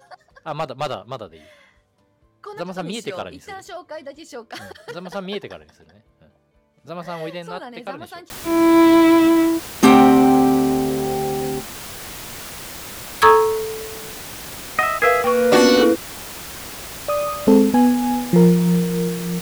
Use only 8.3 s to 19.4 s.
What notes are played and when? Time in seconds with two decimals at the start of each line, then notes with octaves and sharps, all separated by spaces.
8.48 E4
9.83 D2 C4 G4 F#5 G5
13.22 A4 A#5 C#6 D#6 E6 G#6
14.79 D#5 E5 F#5
15.02 G#4 A#4 B4 E5 F5
15.24 A#3 B4 G5 C#6
15.52 B3 C#4 D4 F4 F#4
15.78 E4 G#4 A4
17.08 D5 D#6
17.47 G#3 C4 A4
17.74 B3 G#5
18.33 F3 A#4